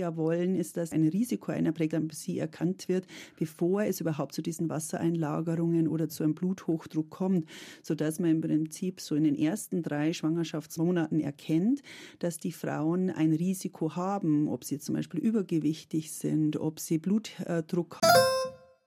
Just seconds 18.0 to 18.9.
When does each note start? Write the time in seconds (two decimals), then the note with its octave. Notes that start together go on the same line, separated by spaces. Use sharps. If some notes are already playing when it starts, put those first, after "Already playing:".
18.03 E4
18.09 F5
18.15 C5